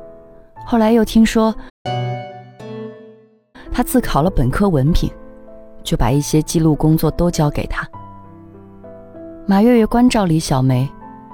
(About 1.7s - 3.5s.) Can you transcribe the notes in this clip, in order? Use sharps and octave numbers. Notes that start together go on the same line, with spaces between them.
B2 G3 D5 F#5
B2 A3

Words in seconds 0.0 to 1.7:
后来又听说